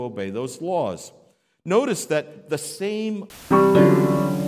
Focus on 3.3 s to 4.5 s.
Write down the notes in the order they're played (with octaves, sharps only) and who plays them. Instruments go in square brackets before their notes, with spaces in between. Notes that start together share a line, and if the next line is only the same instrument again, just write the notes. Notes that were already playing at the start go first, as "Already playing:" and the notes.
[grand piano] C3 G3 C#6 [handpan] E3
[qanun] D3 F4 [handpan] F#3 C#4 D5